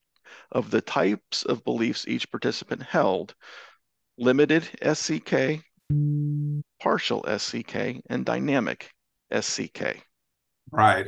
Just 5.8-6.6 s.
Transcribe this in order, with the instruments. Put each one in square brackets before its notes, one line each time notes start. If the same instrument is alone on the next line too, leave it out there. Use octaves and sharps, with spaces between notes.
[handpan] D3